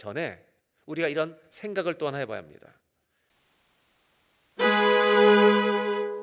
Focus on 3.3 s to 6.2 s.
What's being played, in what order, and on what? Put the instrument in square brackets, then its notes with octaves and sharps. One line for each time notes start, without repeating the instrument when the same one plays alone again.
[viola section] G#3 G#4 B4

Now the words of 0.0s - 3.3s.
전에 우리가 이런 생각을 또 하나 해봐야 합니다.